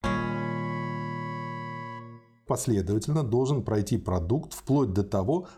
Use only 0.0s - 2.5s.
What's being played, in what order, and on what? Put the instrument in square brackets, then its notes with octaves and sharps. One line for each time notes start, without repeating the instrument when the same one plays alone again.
[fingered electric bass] A#2 [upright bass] D#3 G3 [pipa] G#3 C#4 [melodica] C#5 B5